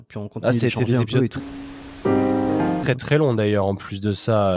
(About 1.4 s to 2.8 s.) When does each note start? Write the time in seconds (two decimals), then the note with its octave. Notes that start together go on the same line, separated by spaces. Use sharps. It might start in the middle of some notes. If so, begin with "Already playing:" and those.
Already playing: C#3
2.05 G#2 C3 G3 C4 D#4 G4
2.49 D#3
2.60 F3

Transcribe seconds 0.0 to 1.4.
Puis on continue ah c'était des épisodes tout.